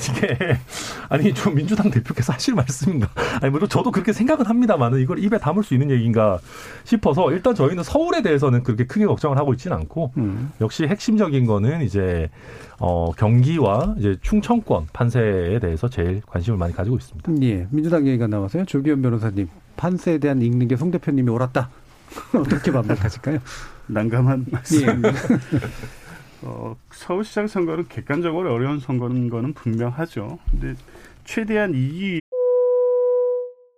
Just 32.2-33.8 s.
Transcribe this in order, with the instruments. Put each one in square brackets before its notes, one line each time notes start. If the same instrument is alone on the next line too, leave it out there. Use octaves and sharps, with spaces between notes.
[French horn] B4